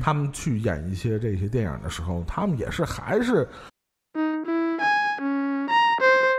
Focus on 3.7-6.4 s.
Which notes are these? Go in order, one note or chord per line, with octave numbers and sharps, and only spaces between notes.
D#4
E4
G#5
C#4
A#5
C5